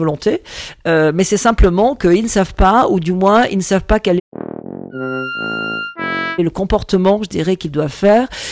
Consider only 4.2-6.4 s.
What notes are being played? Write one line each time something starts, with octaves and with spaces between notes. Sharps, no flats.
D#1
F#1
C3 F6
A1
F#1 E4